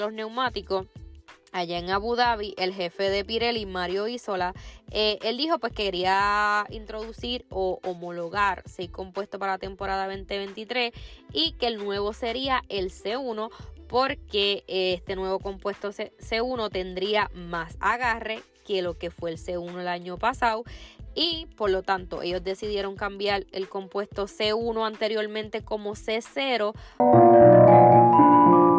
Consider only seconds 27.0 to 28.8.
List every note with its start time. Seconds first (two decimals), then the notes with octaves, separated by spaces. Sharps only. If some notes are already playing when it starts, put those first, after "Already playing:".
Already playing: B3 D5 F#5 A#5
27.13 A#2 F5
27.34 D5
27.40 B1
27.53 D#5
27.66 F3 G#5
27.73 F#5
27.92 A#2 G#5
28.13 B5
28.18 D4
28.32 B5
28.46 F3
28.53 D6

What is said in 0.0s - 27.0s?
los neumáticos, allá en Abu Dhabi, el jefe de Pirelli, Mario Isola, eh, él dijo pues que quería introducir o homologar seis compuestos para la temporada 2023 y que el nuevo sería el C1 porque eh, este nuevo compuesto C1 tendría más agarre que lo que fue el C1 el año pasado y por lo tanto ellos decidieron cambiar el compuesto C1 anteriormente como C0